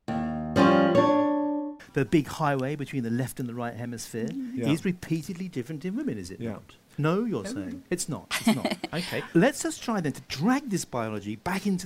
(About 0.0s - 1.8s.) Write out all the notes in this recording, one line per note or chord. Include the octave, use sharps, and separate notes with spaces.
D#2
F3 G3 C#4 F4
D4 C#5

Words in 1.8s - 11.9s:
the big highway between the left and the right hemisphere, yeah. is repeatedly different in women, is it yeah. not? No, you're saying it's not. It's not. okay. Let's just try then to drag this biology back into